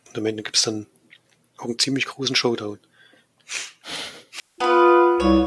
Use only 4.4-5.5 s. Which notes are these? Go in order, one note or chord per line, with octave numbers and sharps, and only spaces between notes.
B3 F4 B4
C2 C#5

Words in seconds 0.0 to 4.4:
Und am Ende gibt's dann auch einen ziemlich großen Showdown.